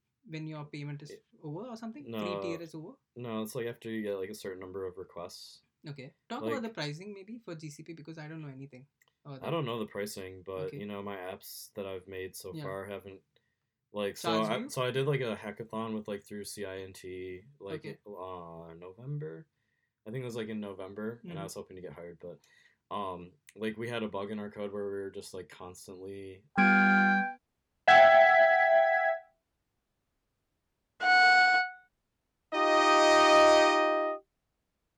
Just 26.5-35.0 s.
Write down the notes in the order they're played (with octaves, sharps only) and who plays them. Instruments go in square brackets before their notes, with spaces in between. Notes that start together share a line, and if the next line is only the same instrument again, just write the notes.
[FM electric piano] G3 [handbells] B3 G#6 D7 [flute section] F4 F6 [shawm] G5
[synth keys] E5 F#5 G5 G#6 B6
[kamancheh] F#5
[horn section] D#4 F4 G4 D#5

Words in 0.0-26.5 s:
when your payment is over or something. No. Free tier is over. no, it's like after you get like a certain number of requests. Okay, talk Like- about the pricing maybe for GCP because I don't know anything. I don't know the pricing, but Okay. you know my apps that I've made so Yeah. far haven't like so. I, so I did like a hackathon with like through CINT like Okay. uh November. I think it was like in November, and I Mhm. was hoping to get hired, but um like we had a bug in our code where we were just like constantly